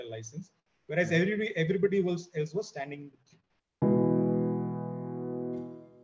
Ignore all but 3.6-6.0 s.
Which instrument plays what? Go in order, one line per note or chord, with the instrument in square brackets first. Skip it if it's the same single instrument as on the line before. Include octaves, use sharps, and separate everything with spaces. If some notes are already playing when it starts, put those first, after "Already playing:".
[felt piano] B2 E3 G#3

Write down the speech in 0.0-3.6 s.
a license, whereas hmm. everybody, everybody else, else was standing.